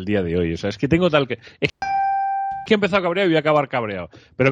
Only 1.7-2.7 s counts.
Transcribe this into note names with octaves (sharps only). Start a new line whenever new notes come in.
G5